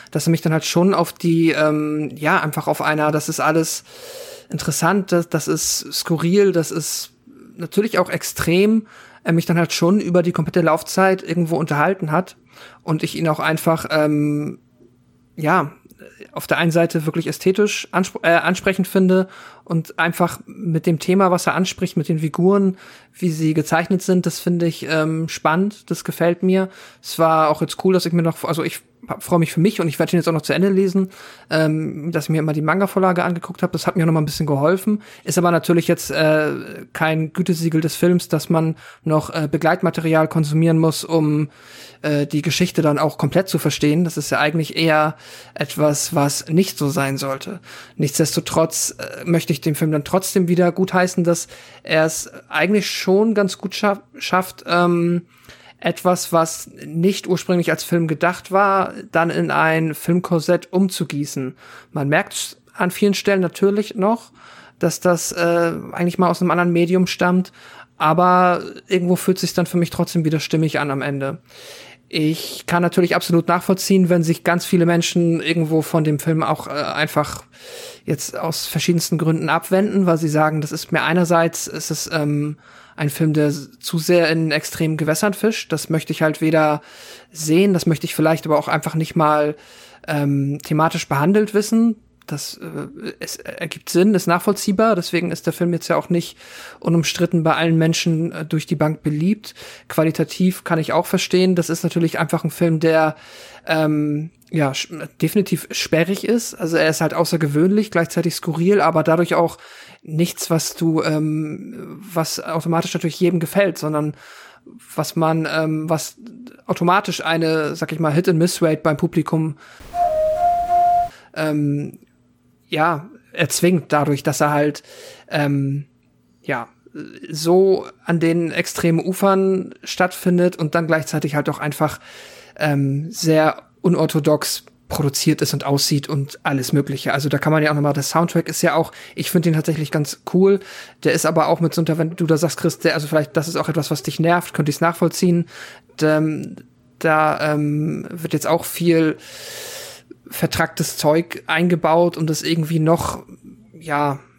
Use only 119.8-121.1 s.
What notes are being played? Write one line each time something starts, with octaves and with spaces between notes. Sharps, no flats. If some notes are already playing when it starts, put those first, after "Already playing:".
F5
D#5
F5
F5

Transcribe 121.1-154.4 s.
ähm, ja, erzwingt dadurch, dass er halt, ähm, ja, so an den extremen Ufern stattfindet und dann gleichzeitig halt auch einfach ähm, sehr unorthodox produziert ist und aussieht und alles Mögliche. Also da kann man ja auch nochmal, der Soundtrack ist ja auch, ich finde den tatsächlich ganz cool. Der ist aber auch mit so, wenn du da sagst, Chris, der, also vielleicht, das ist auch etwas, was dich nervt, könnte ich es nachvollziehen. Da, da ähm, wird jetzt auch viel vertracktes Zeug eingebaut, um das irgendwie noch, ja,